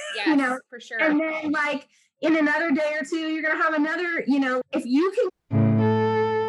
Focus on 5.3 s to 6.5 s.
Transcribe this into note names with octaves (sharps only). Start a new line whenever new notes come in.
A2 C#3
A4